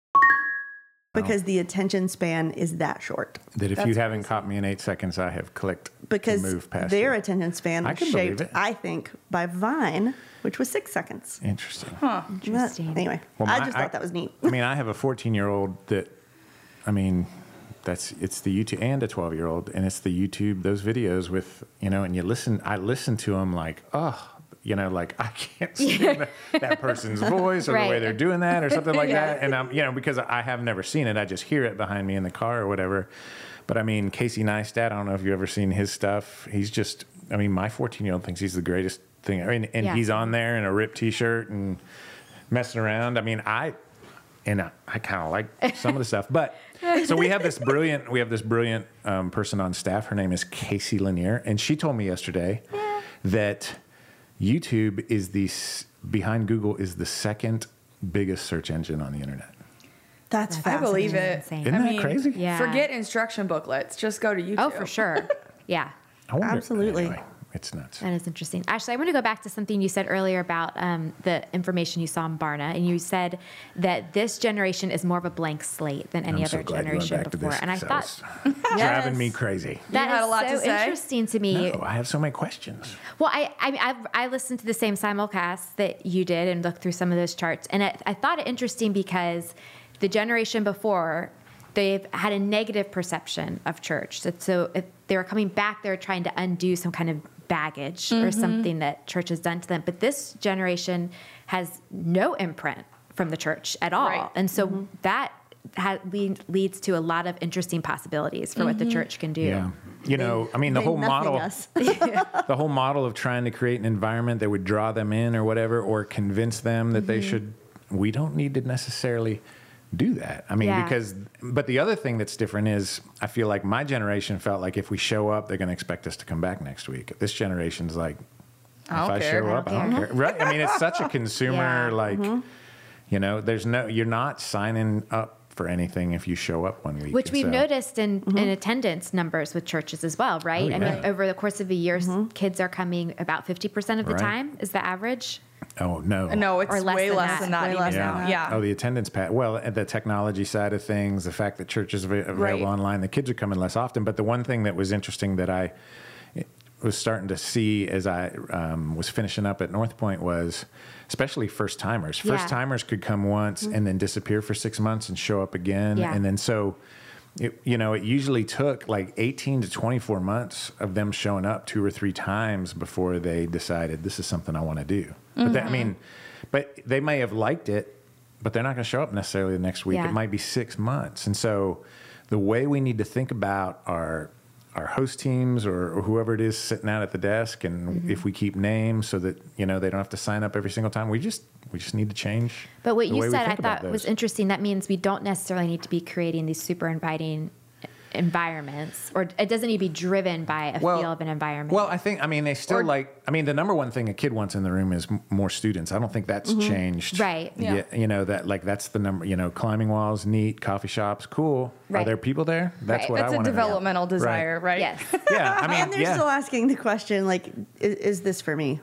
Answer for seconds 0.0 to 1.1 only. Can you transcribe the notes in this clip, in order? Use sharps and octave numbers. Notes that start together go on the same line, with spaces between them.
C#6
A#6
G#6